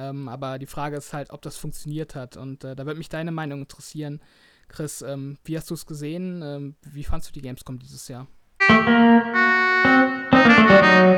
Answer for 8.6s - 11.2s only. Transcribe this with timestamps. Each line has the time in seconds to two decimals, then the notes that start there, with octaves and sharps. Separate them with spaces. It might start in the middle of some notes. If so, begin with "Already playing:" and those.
Already playing: G4
8.70 A3
8.87 A#3
9.35 F#4
9.85 C4
10.33 C4 D#4
10.45 A#3
10.49 D4
10.58 A3
10.66 G3 F#4
10.82 F#3 D#4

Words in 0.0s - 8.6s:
Ähm, aber die Frage ist halt, ob das funktioniert hat. Und äh, da würde mich deine Meinung interessieren. Chris, ähm, wie hast du es gesehen? Ähm, wie fandst du die Gamescom dieses Jahr?